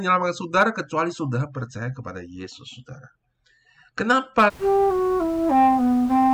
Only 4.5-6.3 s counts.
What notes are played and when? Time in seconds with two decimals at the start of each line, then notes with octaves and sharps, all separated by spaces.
4.61 G4
4.90 F#4
5.20 E4
5.50 C4
5.78 B3
6.08 C4